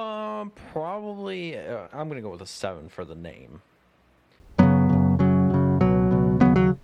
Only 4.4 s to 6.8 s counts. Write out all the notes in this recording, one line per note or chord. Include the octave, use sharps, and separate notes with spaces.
F#2 C#3 F#3 B3
F#2 C#3
F#2 C#3 F#3
F#2 C#3
C#2 B2 F#3
C#2 B2
D#2 C#3 F#3 B3
F#3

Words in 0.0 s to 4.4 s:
Um, probably, uh, I'm gonna go with a seven for the name.